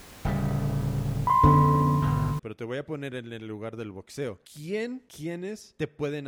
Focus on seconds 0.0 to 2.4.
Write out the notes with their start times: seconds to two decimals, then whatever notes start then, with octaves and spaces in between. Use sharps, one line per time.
0.25 D1 C#3 G3
1.27 B5 C6
1.43 F2 D3 B3 C#4
2.02 G#1 B2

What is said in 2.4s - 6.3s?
pero te voy a poner en el lugar del boxeo. ¿Quién, quiénes te pueden